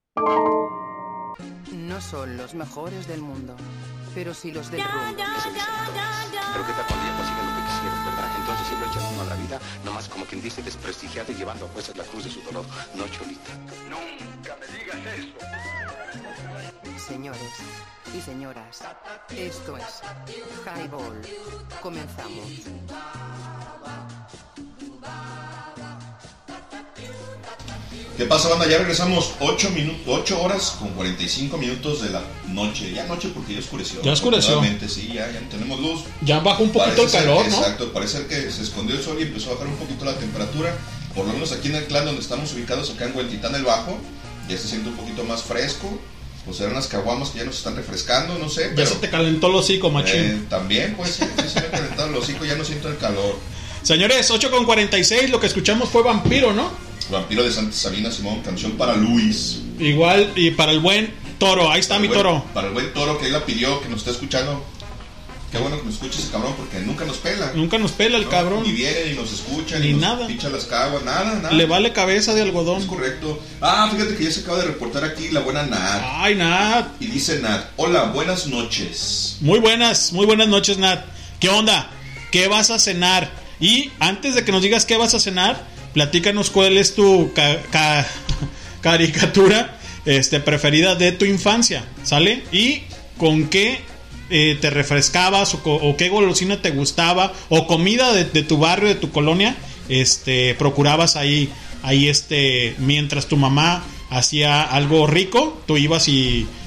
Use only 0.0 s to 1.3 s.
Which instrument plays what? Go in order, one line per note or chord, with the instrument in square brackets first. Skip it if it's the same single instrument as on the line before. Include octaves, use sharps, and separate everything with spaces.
[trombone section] A3 D#4 A4 [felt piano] D6
[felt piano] C6
A#5
C6